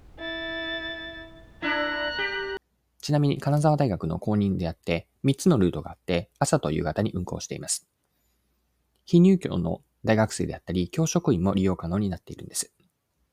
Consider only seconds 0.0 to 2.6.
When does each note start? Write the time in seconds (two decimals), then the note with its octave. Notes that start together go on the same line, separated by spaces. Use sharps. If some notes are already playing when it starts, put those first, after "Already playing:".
0.19 E4 A6
1.62 D4 E4 A#5 F#6
2.18 G4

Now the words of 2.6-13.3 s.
ちなみに金沢大学の公認であって、3つのルートがあって、朝と夕方に運行しています。非入居の大学生であったり、教職員も利用可能になっているんです。